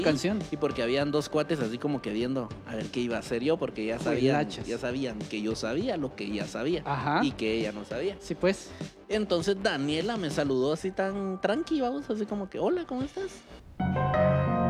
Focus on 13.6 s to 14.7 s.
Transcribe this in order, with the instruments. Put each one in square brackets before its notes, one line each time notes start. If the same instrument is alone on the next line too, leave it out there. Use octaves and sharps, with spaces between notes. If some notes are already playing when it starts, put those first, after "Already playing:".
[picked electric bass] F2 C#3 F#3 [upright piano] F#5
[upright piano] C5
[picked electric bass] F2 C#3 F#3 [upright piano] D#5
[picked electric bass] C3 F3 A#3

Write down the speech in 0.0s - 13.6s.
canción. Y porque habían dos cuates así como que viendo a ver qué iba a hacer yo, porque ya sabían, ya sabían que yo sabía lo que ella sabía Ajá. y que ella no sabía. Sí, pues. Entonces Daniela me saludó así tan tranqui, vamos, así como que, hola, ¿cómo estás?